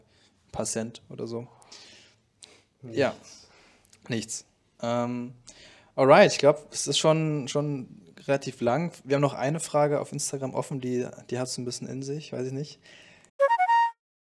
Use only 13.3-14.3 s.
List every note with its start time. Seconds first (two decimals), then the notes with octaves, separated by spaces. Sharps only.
13.40 C#5
13.49 A#5
13.58 F#5
13.68 A#5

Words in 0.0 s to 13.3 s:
Ein paar Cent oder so. Ja, nichts. Ähm, alright, ich glaube, es ist schon, schon relativ lang. Wir haben noch eine Frage auf Instagram offen, die, die hat es ein bisschen in sich, weiß ich nicht.